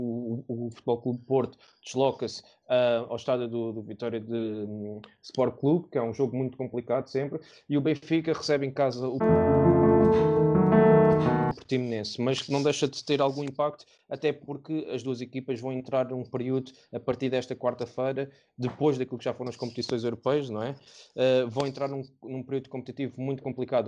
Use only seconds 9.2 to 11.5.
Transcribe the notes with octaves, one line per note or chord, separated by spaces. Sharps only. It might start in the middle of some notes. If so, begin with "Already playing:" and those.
Already playing: F3 A3 D#4
F2
C#3
F3
A3
A3
D#3
D#3
F#3
A3
D#3
A#3
B2